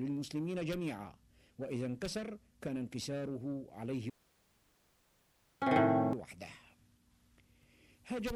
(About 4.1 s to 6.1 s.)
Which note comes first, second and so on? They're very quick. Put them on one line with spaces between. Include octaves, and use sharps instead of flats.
C#4 C3 D#3 A2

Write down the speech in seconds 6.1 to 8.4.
وحده. هاجم